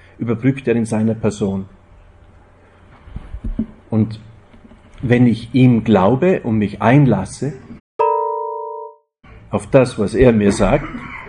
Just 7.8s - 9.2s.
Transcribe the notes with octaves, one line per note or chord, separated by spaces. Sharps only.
A4 A#4 D5 A#5 B5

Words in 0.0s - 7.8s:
überbrückt er in seiner Person. Und wenn ich ihm glaube und mich einlasse